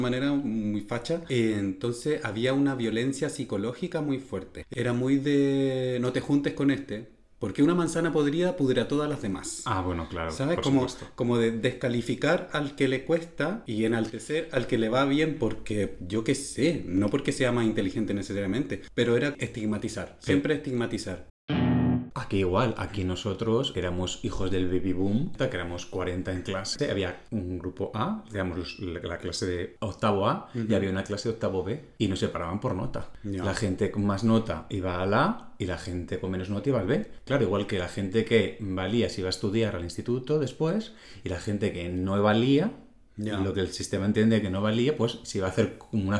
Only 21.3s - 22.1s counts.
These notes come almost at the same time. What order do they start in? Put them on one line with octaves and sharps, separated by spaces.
D3 F2 B2